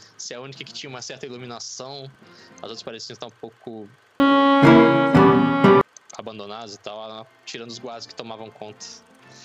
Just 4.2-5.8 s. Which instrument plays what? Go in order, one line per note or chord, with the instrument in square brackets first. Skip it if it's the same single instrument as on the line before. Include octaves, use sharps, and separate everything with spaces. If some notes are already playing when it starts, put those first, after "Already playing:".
Already playing: [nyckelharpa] C#4
[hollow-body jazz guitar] C#3 E3 A#3 E4
[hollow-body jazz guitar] E2 B2 G3 [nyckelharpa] C#4
[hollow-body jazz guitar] B2 G3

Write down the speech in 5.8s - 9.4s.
abandonados e tal, tirando os guardas que tomavam conta.